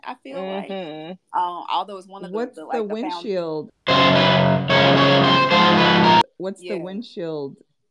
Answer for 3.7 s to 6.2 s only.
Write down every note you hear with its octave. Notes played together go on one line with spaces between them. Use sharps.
F#2 C#3 C5
B4
F#2 C#3 F3 G#3 C#5
C#5
C5
G#2 F3 C5
B4
A#4